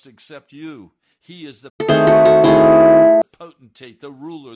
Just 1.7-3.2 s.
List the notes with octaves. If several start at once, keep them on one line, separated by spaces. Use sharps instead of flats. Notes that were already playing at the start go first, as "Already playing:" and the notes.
A4
D#3 A3 C4 G#4 C5
F#4 A4
F#4 A4
D#3 A3 C4 E4 G#4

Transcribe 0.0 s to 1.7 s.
accept you. He is the